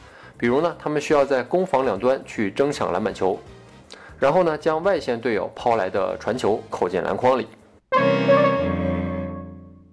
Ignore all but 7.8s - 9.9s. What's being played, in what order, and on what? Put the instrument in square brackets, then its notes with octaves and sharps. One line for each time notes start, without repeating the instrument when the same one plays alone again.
[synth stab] C5
[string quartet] C3 E3 G3 A#3 C#4 [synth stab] C#5
[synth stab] C#5
D5
C#5
[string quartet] F2 D3 G3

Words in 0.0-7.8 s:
比如呢，他们需要在攻防两端去争抢篮板球。然后呢，将外线队友抛来的传球扣进篮筐里。